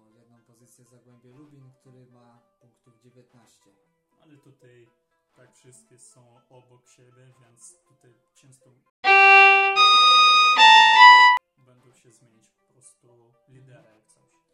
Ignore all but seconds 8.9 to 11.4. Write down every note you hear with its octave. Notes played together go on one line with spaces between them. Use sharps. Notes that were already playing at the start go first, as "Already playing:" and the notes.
G4
D#6
A5 A#5
B5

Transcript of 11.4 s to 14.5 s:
będą się zmienić po prostu lidera jak coś.